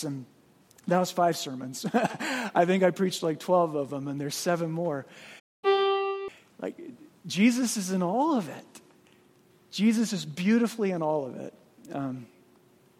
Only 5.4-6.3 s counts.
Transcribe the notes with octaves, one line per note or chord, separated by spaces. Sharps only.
G4